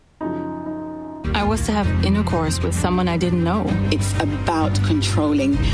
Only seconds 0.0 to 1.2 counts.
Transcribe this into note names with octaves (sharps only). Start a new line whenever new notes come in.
F#2 C#3 F3 D#4
D#4